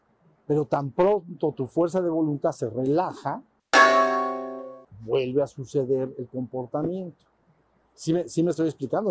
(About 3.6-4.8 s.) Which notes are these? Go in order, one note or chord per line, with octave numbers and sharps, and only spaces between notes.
C3 F#4 C#5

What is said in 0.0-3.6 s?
Pero tan pronto tu fuerza de voluntad se relaja,